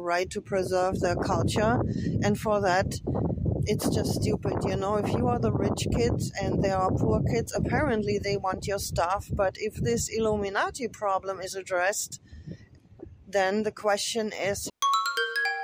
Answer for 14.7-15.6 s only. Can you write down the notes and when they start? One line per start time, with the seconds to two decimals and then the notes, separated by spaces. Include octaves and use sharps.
14.82 C#6
14.94 E6
15.06 F6
15.17 A#4 G6
15.36 G#6
15.45 G5